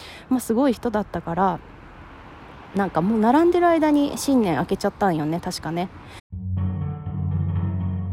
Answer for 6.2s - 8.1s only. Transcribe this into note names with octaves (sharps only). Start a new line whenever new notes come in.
F#2
D3 F#3
D3
F#2
C#3 E3
F#3
F#2 E3
C#3 F#3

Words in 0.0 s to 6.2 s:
まあ、すごい人だったからなんかもう並んでる間に新年明けちゃったんよね確かね。